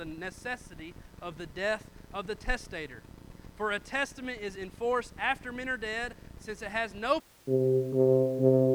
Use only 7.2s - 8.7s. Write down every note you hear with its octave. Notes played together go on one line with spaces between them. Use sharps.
C3
C3
C3